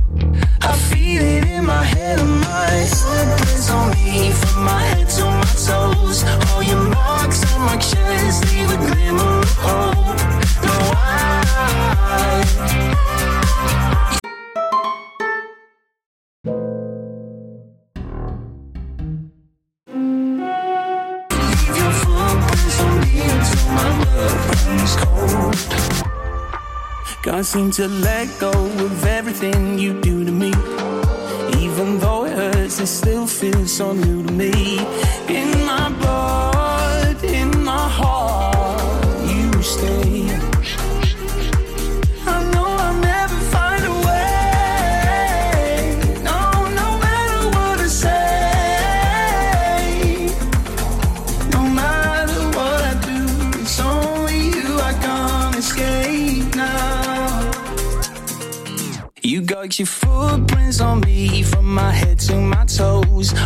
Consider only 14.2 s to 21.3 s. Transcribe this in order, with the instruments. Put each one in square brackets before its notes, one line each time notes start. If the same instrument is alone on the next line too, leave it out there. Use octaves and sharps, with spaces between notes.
[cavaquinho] A#4
E5
C6
C#6
A4
[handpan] A#2 E3 A3 B4 C5 D#5
[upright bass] D#1
C#2
C2
D#3
[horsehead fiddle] C4
F#4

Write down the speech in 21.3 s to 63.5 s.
runs cold. Can't seem to let go of everything you do to me. Even though it hurts, it still feels so new to me. In my blood, in my heart, you stay. You your footprints on me from my head to my toes.